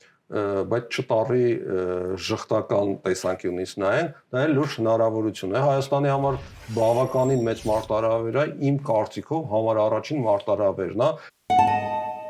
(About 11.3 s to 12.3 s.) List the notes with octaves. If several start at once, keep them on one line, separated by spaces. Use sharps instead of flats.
F#5
A5
D#5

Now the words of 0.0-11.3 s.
բայց չտարի ժխտական տեսանկյունից նայեն, դա էլ լուրջ հնարավորություն է Հայաստանի համար բավականին մեծ մարտահրավեր է, իմ կարծիքով համար առաջին մարտահրավերն է,